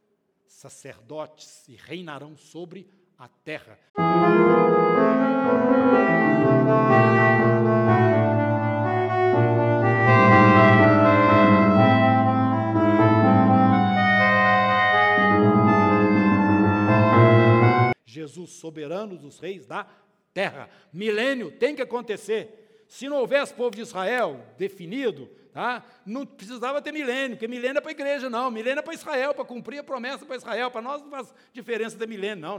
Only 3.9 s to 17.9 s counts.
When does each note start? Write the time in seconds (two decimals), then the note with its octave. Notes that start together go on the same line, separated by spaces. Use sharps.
3.97 E3 G#4
4.10 F3
4.21 G#3 F4
4.34 A#3
4.46 B3 G#4
4.70 G#4
4.95 A3 C4
5.19 C#4
5.44 A3 B3
5.55 B3
5.68 C4 C#4
5.81 B3
5.92 A3 G4
6.08 E3
6.17 A3
6.25 D3
6.41 C3 A3
6.65 A3
6.89 A#2 G4
7.15 A3
7.38 A#2 A3
7.62 A3
7.87 A2 F#4
8.12 D4
8.36 D4
8.60 D4
8.85 F#4
9.08 F#4
9.33 A#2 D4
9.57 D4
9.82 A#2 G4
9.94 A#2
10.06 A2 C5
10.18 G2
10.30 G#2 G4
10.55 A2 E5
10.79 G#2 D4
11.04 C5
11.28 G#2 E5
11.44 G2
11.52 E5
11.61 G#2
11.76 A2 C4
12.00 C4
12.25 C4
12.50 E4
12.74 G#2 E4
12.99 A2 A4
13.11 G#2
13.22 G2 C4
13.48 C4
13.72 F#5
13.96 D#5
14.20 C5
14.45 F#5
14.68 D#5
14.93 G#4
15.17 G2 G#4
15.30 G#2
15.41 A2 G#4
15.54 A2
15.67 G2 A5
15.82 G#2
15.90 C5
15.98 G#2
16.15 G2 A5
16.31 G2
16.39 A5
16.48 G#2
16.63 G#2 A5
16.88 A2 C5
17.12 A#2 E5
17.37 C5
17.61 B2 F#5